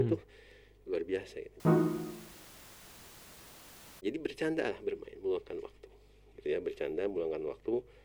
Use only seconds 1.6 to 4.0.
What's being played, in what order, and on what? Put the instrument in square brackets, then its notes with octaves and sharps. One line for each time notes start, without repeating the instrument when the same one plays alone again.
[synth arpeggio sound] E3 A3 D#4 F4 F#4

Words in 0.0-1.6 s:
itu luar biasa gitu.